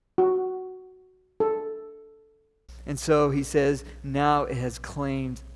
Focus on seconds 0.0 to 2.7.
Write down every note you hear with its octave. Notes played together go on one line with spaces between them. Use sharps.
F#4
A4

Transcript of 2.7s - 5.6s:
And so he says, now it has claimed